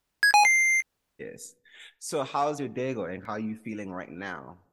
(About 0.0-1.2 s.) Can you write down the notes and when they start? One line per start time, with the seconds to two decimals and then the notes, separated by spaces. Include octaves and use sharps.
0.23 G#6
0.34 G#5
0.45 C7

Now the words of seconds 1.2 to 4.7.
yes. So, how's your day going? How are you feeling right now?